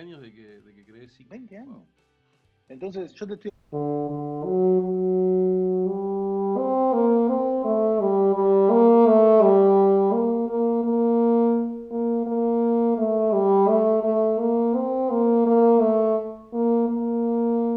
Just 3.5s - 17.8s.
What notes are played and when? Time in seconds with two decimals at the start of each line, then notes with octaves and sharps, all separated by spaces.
3.73 D3
4.09 D3
4.44 F#3
4.81 F#3
5.87 G3
6.58 C4
6.93 A#3
7.28 C4
7.64 A3
8.00 G3
8.35 G3
8.71 A#3
9.06 A3
9.42 G3
10.12 A#3
10.48 A#3
10.84 A#3
11.91 A#3
12.26 A#3
12.98 A3
13.32 G3
13.68 A3
14.03 A3
14.39 A#3
14.75 C4
15.10 A#3
15.46 A#3
15.81 A3
16.53 A#3
16.88 A#3